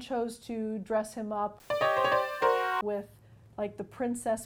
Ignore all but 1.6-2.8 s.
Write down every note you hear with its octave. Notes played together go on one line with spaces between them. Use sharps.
D5
G4 C#5 D#5
C5
C#5
C5 D5
F#4 A#4 C5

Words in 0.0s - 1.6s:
chose to dress him up